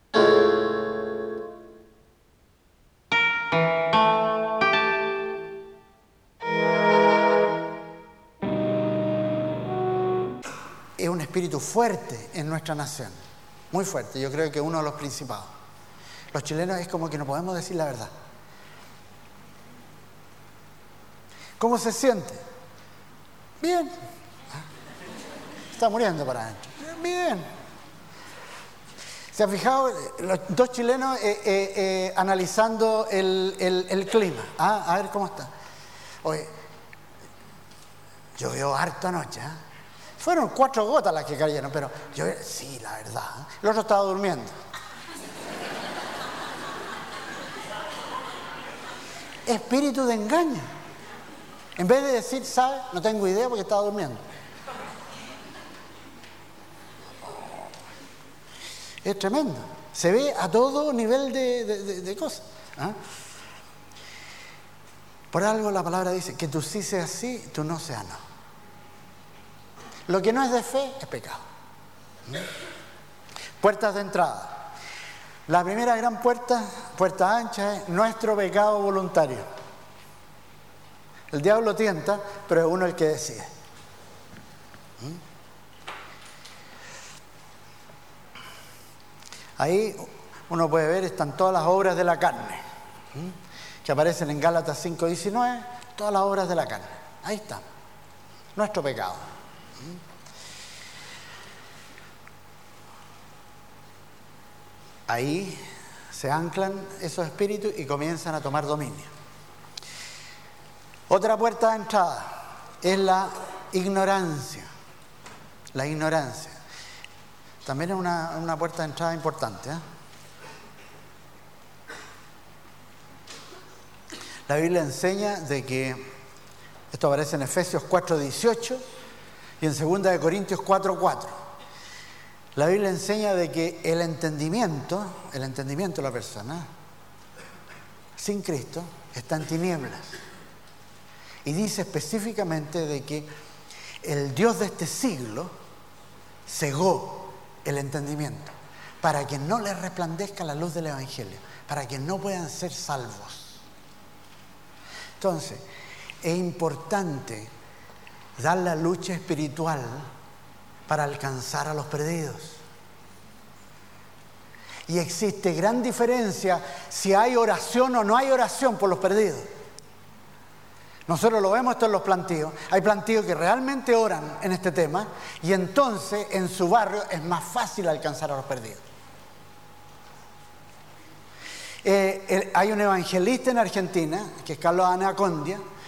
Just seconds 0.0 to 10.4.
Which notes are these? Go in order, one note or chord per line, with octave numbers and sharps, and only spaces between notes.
C#2 A2 G#3 A3 C#4
A#4
E3
A3
G4
A5
E3 G#3 A#4
D2 B2 G3 D#4
F#4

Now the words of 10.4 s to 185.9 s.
Es un espíritu fuerte en nuestra nación, muy fuerte, yo creo que uno de los principales. Los chilenos es como que no podemos decir la verdad. ¿Cómo se siente? Bien. Está muriendo para adentro. Bien. ¿Se han fijado los dos chilenos eh, eh, eh, analizando el, clima? Ah, a ver cómo está. Oye, llovió harto anoche. Fueron cuatro gotas las que cayeron, pero yo, sí, la verdad. El otro estaba durmiendo. Espíritu de engaño. En vez de decir, ¿sabe? No tengo idea porque estaba durmiendo. Es tremendo. Se ve a todo nivel de, cosas. ¿ah? Por algo la palabra dice que tú sí seas sí, tú no seas no. Lo que no es de fe es pecado. Puertas de entrada. La primera gran puerta, puerta ancha, es nuestro pecado voluntario. El diablo tienta, pero es uno el que decide. ¿Mm? Ahí uno puede ver, están todas las obras de la carne, ¿Mm? que aparecen en Gálatas 5.19, todas las obras de la carne. Ahí está, nuestro pecado. ¿Mm? Ahí se anclan esos espíritus y comienzan a tomar dominio. Otra puerta de entrada es la ignorancia. La ignorancia. También es una, puerta de entrada importante. ¿eh? La Biblia enseña de que, esto aparece en Efesios 4.18 y en 2 Corintios 4.4. La Biblia enseña de que el entendimiento, el entendimiento de la persona, sin Cristo, está en tinieblas. Y dice específicamente de que el Dios de este siglo cegó el entendimiento para que no le resplandezca la luz del Evangelio, para que no puedan ser salvos. Entonces, es importante dar la lucha espiritual para alcanzar a los perdidos. Y existe gran diferencia si hay oración o no hay oración por los perdidos. Nosotros lo vemos esto en los plantíos. Hay plantíos que realmente oran en este tema y entonces en su barrio es más fácil alcanzar a los perdidos. Eh, hay un evangelista en Argentina, que es Carlos Anacondia,